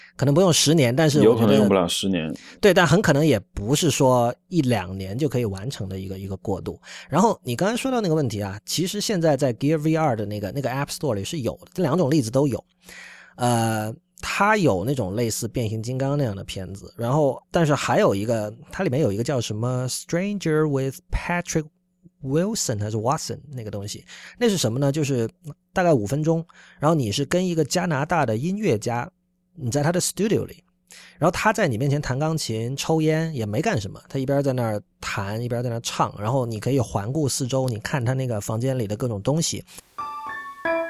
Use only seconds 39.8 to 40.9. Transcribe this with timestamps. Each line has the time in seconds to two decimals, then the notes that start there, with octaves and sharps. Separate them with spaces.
39.98 A5 D6
40.27 C#6 A6
40.65 E4 G#6 D7